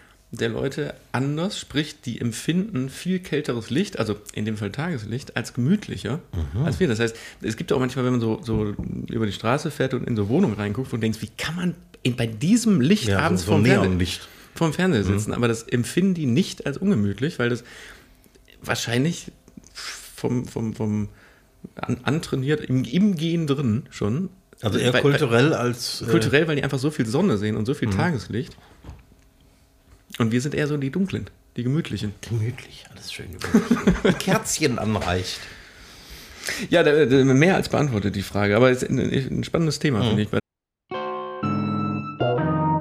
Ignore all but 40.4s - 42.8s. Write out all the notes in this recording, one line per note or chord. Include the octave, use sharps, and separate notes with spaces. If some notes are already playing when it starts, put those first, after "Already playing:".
F#4 C5
G#2 D3 E6
B2 F5
F2 D#3 D#4